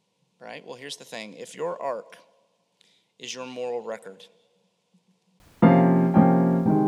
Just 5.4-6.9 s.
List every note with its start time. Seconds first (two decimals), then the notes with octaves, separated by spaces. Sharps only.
5.62 C3 F3 A#3 C#4 F5
6.14 C3 F3 A#3 C#4 G5
6.65 C3 D#3 G#3 G5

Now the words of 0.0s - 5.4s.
right? Well, here's the thing if your ark is your moral record,